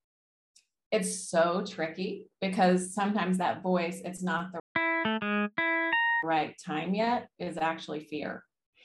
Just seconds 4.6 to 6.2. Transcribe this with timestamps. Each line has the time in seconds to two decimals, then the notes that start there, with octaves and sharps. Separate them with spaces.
4.76 E4
5.05 A3
5.22 G#3
5.58 E4
5.93 A#5